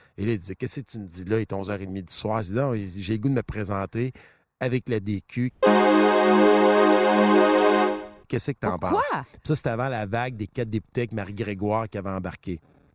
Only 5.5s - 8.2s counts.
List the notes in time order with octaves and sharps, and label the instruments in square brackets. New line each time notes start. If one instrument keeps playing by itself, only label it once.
[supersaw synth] G#3 D#4 F#4 G#4 C5